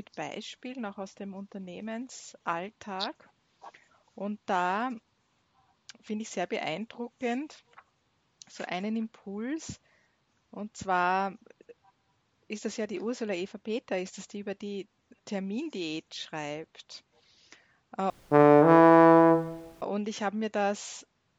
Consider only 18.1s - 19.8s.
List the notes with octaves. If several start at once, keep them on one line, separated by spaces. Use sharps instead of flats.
D3
E3